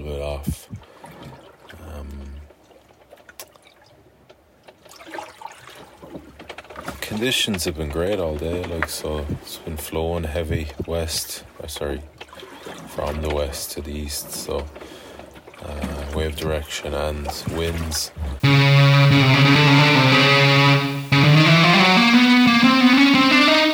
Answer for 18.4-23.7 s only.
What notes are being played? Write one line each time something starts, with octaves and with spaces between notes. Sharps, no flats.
C#3
C#3
C3
C#3
C#3
D3
C#3
D3
C3
C#3
C#3
D3
D#3
E3
F3
G3
F#3
A#3
B3
A#3
C4
B3
C4
C#4
C4
D4
D#4